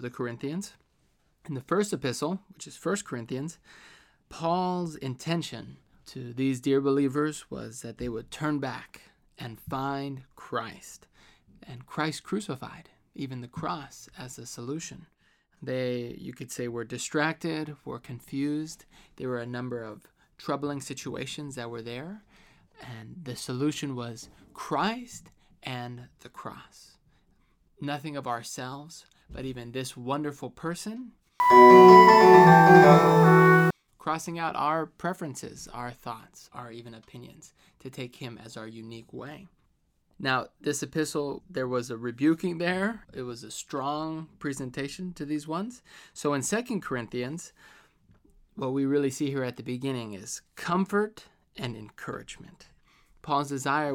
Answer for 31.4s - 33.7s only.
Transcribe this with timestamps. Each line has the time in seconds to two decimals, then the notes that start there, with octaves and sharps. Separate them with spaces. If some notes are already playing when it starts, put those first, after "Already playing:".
Already playing: B5
31.50 B2
31.70 F#3
31.89 A3
32.08 A3 A5
32.21 F#3
32.34 E3
32.47 E3 G5
32.67 F#3
32.75 E3
32.83 D3 A4
32.92 E3
33.24 F#4